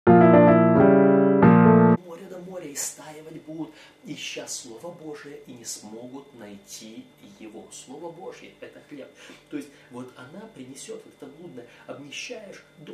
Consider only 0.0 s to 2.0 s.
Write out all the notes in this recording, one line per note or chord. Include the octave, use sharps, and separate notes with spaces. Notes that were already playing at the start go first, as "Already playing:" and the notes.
A#2 F3 F4
E4
D4
E4
C#3 G3
A#2 F3
A3